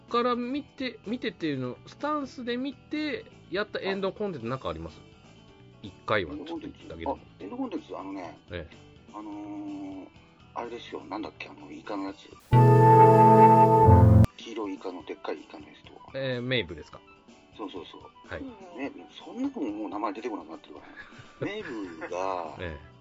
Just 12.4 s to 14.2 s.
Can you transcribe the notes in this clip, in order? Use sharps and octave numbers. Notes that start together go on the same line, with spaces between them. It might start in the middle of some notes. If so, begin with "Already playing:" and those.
B2 E3 A3 G#4 A5
F2 A2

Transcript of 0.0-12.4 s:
から見て、見てっていうの、スタンスで見て、やったエンドコンテンツなんかあります？一回はちょっとコンテンツ？言ったけエンドコンテンツ、あのね、えあのー、あれですよ、なんだっけ、あの、イカのやつ。